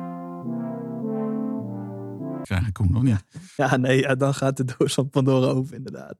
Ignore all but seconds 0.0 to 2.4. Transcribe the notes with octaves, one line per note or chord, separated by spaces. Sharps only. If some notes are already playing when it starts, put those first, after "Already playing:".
Already playing: F3 C4 F4
C3 E3 A#3 E4
D3 A3 C4
A#2 G3 D4
D3 F3 C4 E4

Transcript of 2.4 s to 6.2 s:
krijgen, Koen, of niet? Ja, nee, ja, dan gaat de doos van Pandora open, inderdaad.